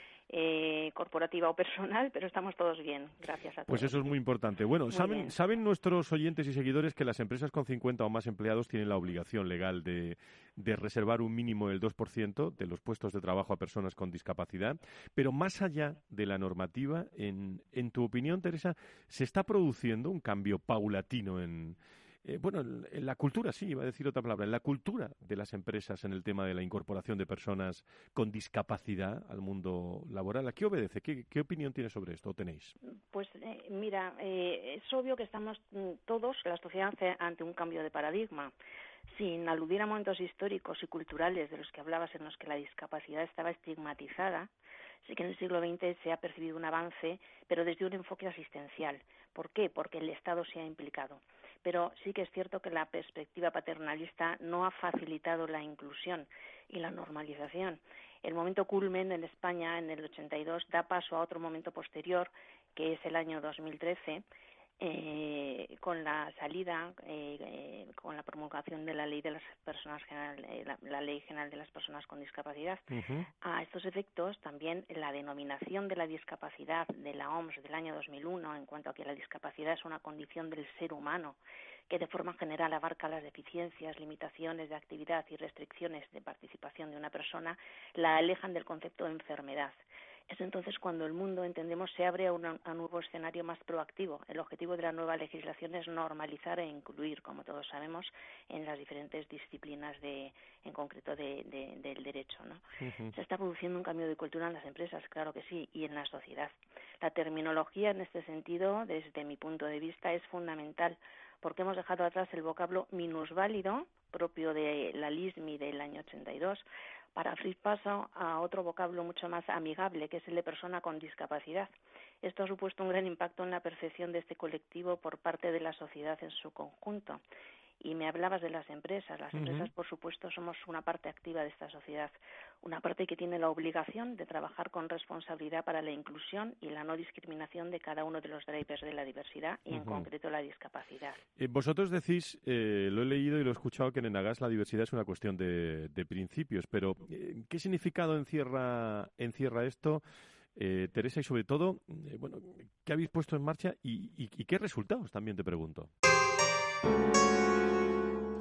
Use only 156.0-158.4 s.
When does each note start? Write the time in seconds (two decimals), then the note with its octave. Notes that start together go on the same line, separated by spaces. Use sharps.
156.04 G4 G#4 C5
156.39 D5 A#5
156.83 C#2 F3 A3 C#4 F#4 G#5
157.14 C#5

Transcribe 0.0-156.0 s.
eh, corporativa o personal, pero estamos todos bien, gracias a pues todos. Pues eso es muy importante. Bueno, saben, saben nuestros oyentes y seguidores que las empresas con 50 o más empleados tienen la obligación legal de, de reservar un mínimo del 2% de los puestos de trabajo a personas con discapacidad, pero más allá de la normativa, en, en tu opinión, Teresa, ¿se está produciendo un cambio paulatino en eh, bueno, en la cultura, sí, iba a decir otra palabra, en la cultura de las empresas en el tema de la incorporación de personas con discapacidad al mundo laboral. ¿A qué obedece? ¿Qué, opinión tiene sobre esto? tenéis? Pues eh, mira, eh, es obvio que estamos mm, todos, la sociedad, ante un cambio de paradigma sin aludir a momentos históricos y culturales de los que hablabas en los que la discapacidad estaba estigmatizada, sí que en el siglo XX se ha percibido un avance, pero desde un enfoque asistencial. ¿Por qué? Porque el Estado se ha implicado. Pero sí que es cierto que la perspectiva paternalista no ha facilitado la inclusión y la normalización. El momento culmen en España en el 82 da paso a otro momento posterior, que es el año 2013, eh, con la salida, eh, eh, con la promulgación de la ley de las personas general, eh, la, ley general de las personas con discapacidad. A estos efectos, también la denominación de la discapacidad de la OMS del año 2001, en cuanto a que la discapacidad es una condición del ser humano que de forma general abarca las deficiencias, limitaciones de actividad y restricciones de participación de una persona, la alejan del concepto de enfermedad. Es entonces cuando el mundo, entendemos, se abre a, un nuevo escenario más proactivo. El objetivo de la nueva legislación es normalizar e incluir, como todos sabemos, en las diferentes disciplinas, de, en concreto de, del derecho. ¿no? Se está produciendo un cambio de cultura en las empresas, claro que sí, y en la sociedad. La terminología, en este sentido, desde mi punto de vista, es fundamental porque hemos dejado atrás el vocablo minusválido propio de la LISMI del año 82 para abrir paso a otro vocablo mucho más amigable, que es el de persona con discapacidad. Esto ha supuesto un gran impacto en la percepción de este colectivo por parte de la sociedad en su conjunto y me hablabas de las empresas. Las empresas, por supuesto, somos una parte activa de esta sociedad, una parte que tiene la obligación de trabajar con responsabilidad para la inclusión y la no discriminación de cada uno de los drivers de la diversidad y, en concreto, la discapacidad. Eh, vosotros decís, eh, lo he leído y lo he escuchado, que en Enagas la diversidad es una cuestión de, principios, pero eh, ¿qué significado encierra, encierra esto? Eh, Teresa, y sobre todo, eh, bueno, ¿qué habéis puesto en marcha y, qué resultados también te pregunto?